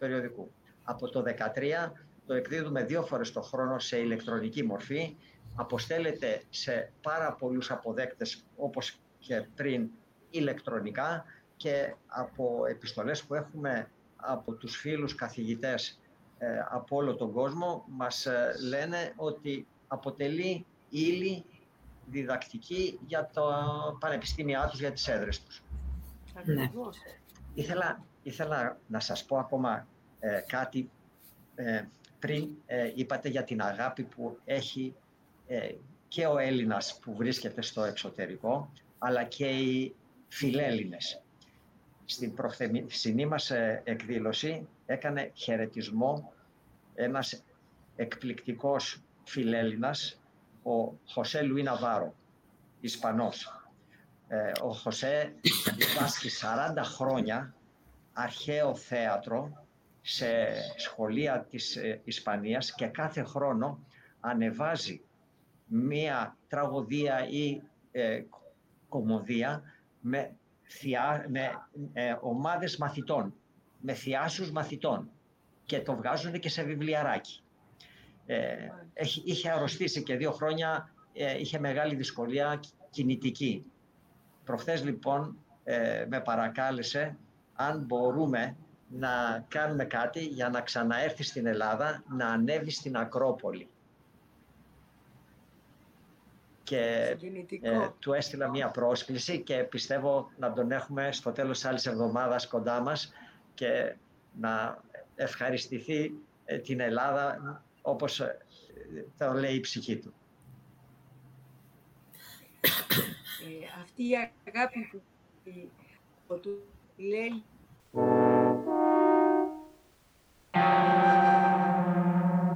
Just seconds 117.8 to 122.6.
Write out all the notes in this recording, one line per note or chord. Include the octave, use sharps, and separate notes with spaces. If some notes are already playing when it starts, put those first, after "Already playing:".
G#2 B2 D4 A4
D#4 F4 F#4
F3 F#3 G5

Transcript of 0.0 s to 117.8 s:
περιοδικού. Από το 2013 το εκδίδουμε δύο φορές το χρόνο σε ηλεκτρονική μορφή, αποστέλλεται σε πάρα πολλούς αποδέκτες όπως και πριν ηλεκτρονικά και από επιστολές που έχουμε από τους φίλους καθηγητές ε, από όλο τον κόσμο μας ε, λένε ότι αποτελεί ύλη διδακτική για το πανεπιστήμια τους, για τις έδρες τους. Ναι. Ήθελα, ήθελα να σας πω ακόμα ε, κάτι πριν είπατε για την αγάπη που έχει και ο Έλληνας που βρίσκεται στο εξωτερικό αλλά και οι φιλέλληνες. Στην προθεσινή μας εκδήλωση έκανε χαιρετισμό ένας εκπληκτικός φιλέλληνας, ο Χωσέ Λουί Ναβάρο, Ισπανός. Ε, ο Χωσέ διδάσκει 40 χρόνια αρχαίο θέατρο σε σχολεία της ε, Ισπανίας και κάθε χρόνο ανεβάζει μία τραγωδία ή ε, κομμωδία με, θεία, με ε, ομάδες μαθητών με θειάσους μαθητών και το βγάζουν και σε βιβλιαράκι. Ε, είχε αρρωστήσει και δύο χρόνια, ε, είχε μεγάλη δυσκολία κινητική. Προχθές λοιπόν ε, με παρακάλεσε αν μπορούμε να κάνουμε κάτι για να ξαναέρθει στην Ελλάδα, να ανέβει στην Ακρόπολη. Και ε, του έστειλα μία πρόσκληση και πιστεύω να τον έχουμε στο τέλος της άλλης εβδομάδας κοντά μας και να ευχαριστηθεί ε, την Ελλάδα όπως ε, το λέει η ψυχή του. Ε, αυτή η αγάπη που του λέει